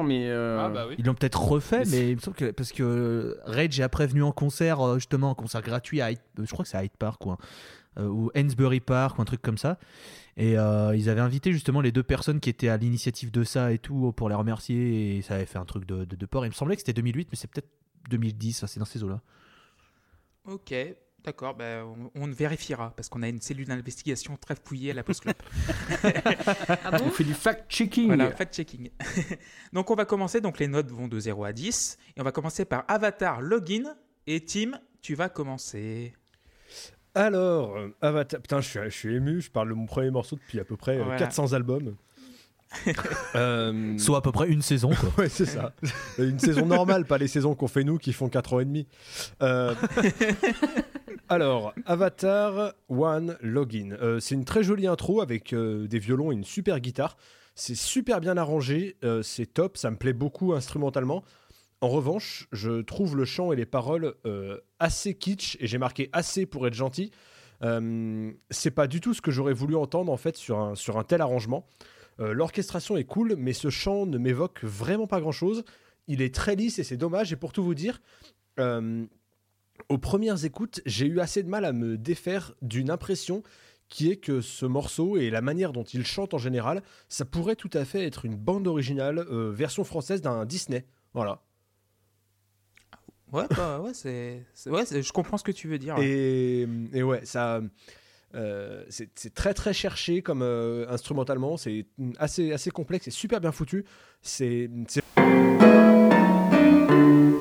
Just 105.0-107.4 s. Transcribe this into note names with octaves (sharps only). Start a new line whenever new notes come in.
A#2 F#3 A#3 C4 G4
A3 E4 F#4 G#4 B4 D#5
F#3 D#4 A5
F2 D4 D#4 D#5
D3 F#4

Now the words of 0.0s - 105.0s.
mais euh, Ah bah oui. Ils l'ont peut-être refait, Mais mais il me semble que parce que Rage est après venu en concert, euh, justement, en concert gratuit à Hyde- euh, je crois que c'est à Hyde Park ou, un- euh, ou Hainsbury Park ou un truc comme ça. Et euh, ils avaient invité justement les deux personnes qui étaient à l'initiative de ça et tout pour les remercier et ça avait fait un truc de, de, de port. Il me semblait que c'était 2008, mais c'est peut-être 2010, ça, c'est dans ces eaux-là. Ok, d'accord. ben, on, on vérifiera parce qu'on a une cellule d'investigation très fouillée à la Post Club. Ah bon on fait du fact-checking. Voilà, fact-checking. donc on va commencer, donc les notes vont de 0 à 10. Et on va commencer par Avatar Login. Et Tim, tu vas commencer. Alors, euh, Avatar. Putain, je suis, je suis ému. Je parle de mon premier morceau depuis à peu près euh, Voilà. 400 albums. Euh, Soit à peu près une saison. Quoi. Ouais, c'est ça. Une saison normale, pas les saisons qu'on fait nous qui font 4 ans et demi. Euh, Alors, Avatar One Login. Euh, c'est une très jolie intro avec euh, des violons et une super guitare. C'est super bien arrangé, euh, c'est top, ça me plaît beaucoup instrumentalement. En revanche, je trouve le chant et les paroles euh, assez kitsch et j'ai marqué assez pour être gentil. Euh, c'est pas du tout ce que j'aurais voulu entendre en fait sur un, tel arrangement. Euh, L'orchestration est cool, mais ce chant ne m'évoque vraiment pas grand chose. Il est très lisse et c'est dommage. Et pour tout vous dire, aux premières écoutes, j'ai eu assez de mal à me défaire d'une impression qui est que ce morceau et la manière dont il chante en général, ça pourrait tout à fait être une bande originale, version française d'un Disney. Voilà. Ouais, bah, ouais, c'est, ouais, je comprends ce que tu veux dire. Et, et ouais, ça. euh, c'est très très cherché comme euh, instrumentalement, c'est assez, assez complexe et super bien foutu. C'est c'est